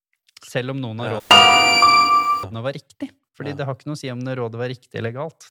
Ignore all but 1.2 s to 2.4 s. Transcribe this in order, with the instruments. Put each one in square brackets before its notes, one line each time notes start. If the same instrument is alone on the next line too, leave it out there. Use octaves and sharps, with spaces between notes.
[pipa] A#3 B3 [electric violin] D7 [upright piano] F7
[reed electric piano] D6